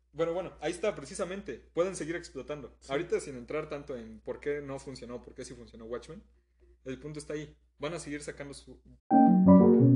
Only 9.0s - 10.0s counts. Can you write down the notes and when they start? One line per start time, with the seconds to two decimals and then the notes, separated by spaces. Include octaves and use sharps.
9.11 A#3 C#4 D#4 G5
9.27 F#3
9.45 F#2 F#3 C#4 D5 B5
9.59 A#3 F#4 G#4 A#4
9.80 B2 B3 C#4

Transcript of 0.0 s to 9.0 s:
Bueno, bueno, ahí está precisamente. Pueden seguir explotando. Sí. Ahorita sin entrar tanto en por qué no funcionó, por qué sí funcionó Watchmen. El punto está ahí. Van a seguir sacando su-